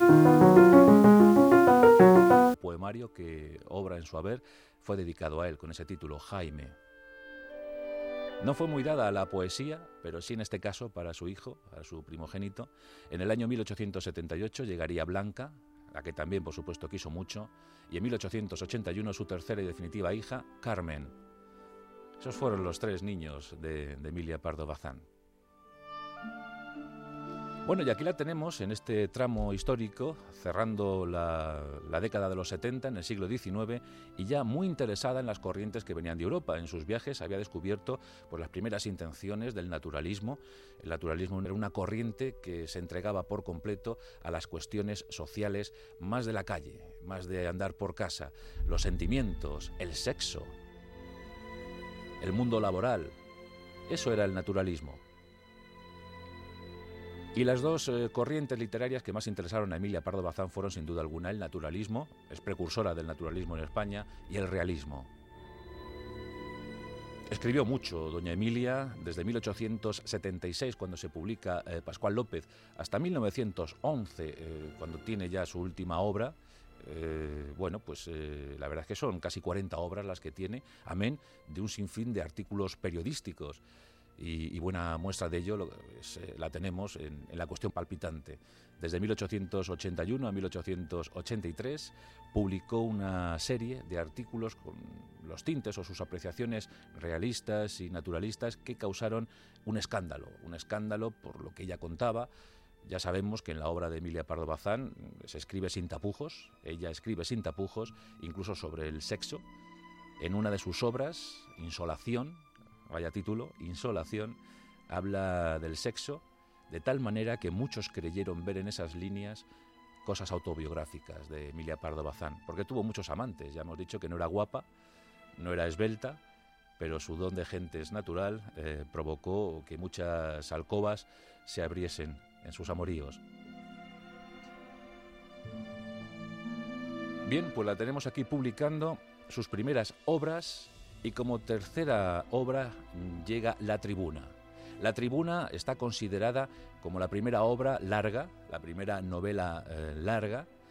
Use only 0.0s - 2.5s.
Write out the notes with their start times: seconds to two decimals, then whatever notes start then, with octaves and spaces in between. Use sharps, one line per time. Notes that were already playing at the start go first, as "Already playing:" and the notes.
Already playing: F4
0.09 D#3
0.25 B3
0.41 F#3
0.56 F4
0.73 C#4
0.88 G#3
1.04 G#3
1.20 F4
1.36 C#4
1.51 F4
1.67 B3
1.83 A#4
1.99 F#3
2.15 F4
2.30 B3